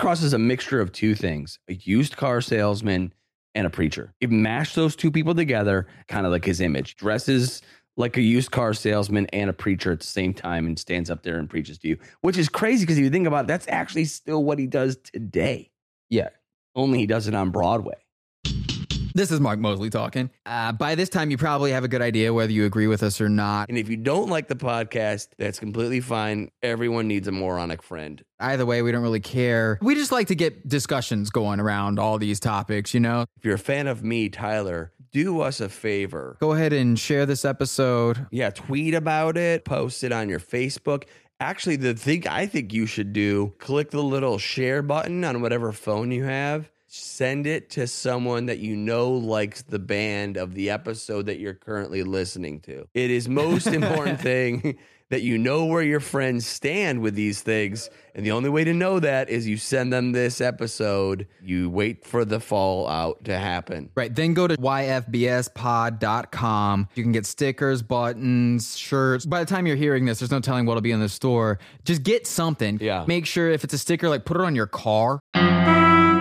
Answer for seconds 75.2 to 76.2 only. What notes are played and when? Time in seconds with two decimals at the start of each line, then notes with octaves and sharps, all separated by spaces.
75.35 F#2 F3
75.67 E4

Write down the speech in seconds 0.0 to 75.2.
across as a mixture of two things: a used car salesman and a preacher. You mashed those two people together, kind of like his image. Dresses like a used car salesman and a preacher at the same time, and stands up there and preaches to you, which is crazy because if you think about it, that's actually still what he does today. Yeah. Only he does it on Broadway. This is Mark Mosley talking. Uh, by this time, you probably have a good idea whether you agree with us or not. And if you don't like the podcast, that's completely fine. Everyone needs a moronic friend. Either way, we don't really care. We just like to get discussions going around all these topics, you know? If you're a fan of me, Tyler, do us a favor. Go ahead and share this episode. Yeah, tweet about it, post it on your Facebook. Actually, the thing I think you should do, click the little share button on whatever phone you have. Send it to someone that you know likes the band of the episode that you're currently listening to. It is most important thing that you know where your friends stand with these things. And the only way to know that is you send them this episode. You wait for the fallout to happen. Right. Then go to yfbspod.com. You can get stickers, buttons, shirts. By the time you're hearing this, there's no telling what'll be in the store. Just get something. Yeah. Make sure if it's a sticker, like put it on your car.